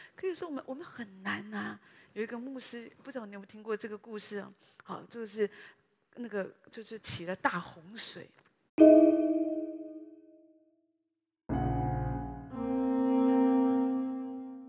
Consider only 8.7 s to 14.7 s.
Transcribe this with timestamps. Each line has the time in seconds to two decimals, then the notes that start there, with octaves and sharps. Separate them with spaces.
8.78 D#4 E4 G#4 D#5 E5
11.49 A#1 C#3 F#5
12.52 A#3 C4